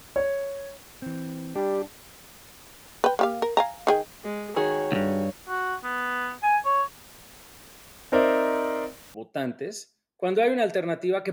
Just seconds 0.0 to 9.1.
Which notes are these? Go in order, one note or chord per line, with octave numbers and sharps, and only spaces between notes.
C#5
E3 C4
G3 D4 G4
B4 G5
A#3 G4 F5
A#4
F5 G#5 A#5
D#3 G#4 G5
G#3
D#3 F#4 G#4 C#5
D2 G2
F#4
B3
G#5
C#5
C4 D#4 A#4 C5 D5 E5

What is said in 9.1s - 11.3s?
votantes cuando hay una alternativa que